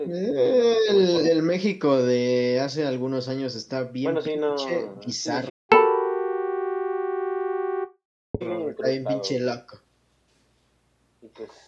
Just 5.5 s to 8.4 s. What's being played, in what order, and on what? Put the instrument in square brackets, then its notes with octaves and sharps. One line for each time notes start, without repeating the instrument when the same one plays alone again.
[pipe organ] F#4 G4 [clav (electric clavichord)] A4 [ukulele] A#4 A5 B5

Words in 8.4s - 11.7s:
bien está bien incrustado. pinche loco. Y pues